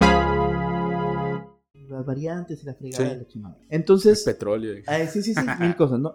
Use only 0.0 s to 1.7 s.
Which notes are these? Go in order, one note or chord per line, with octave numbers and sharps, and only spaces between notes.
C#2 F3 G#4 F5 B5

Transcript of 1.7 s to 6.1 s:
las variantes y la fregada Sí. de la chingada. El Entonces, petróleo. eh. Sí, sí, sí, mil cosas, ¿no?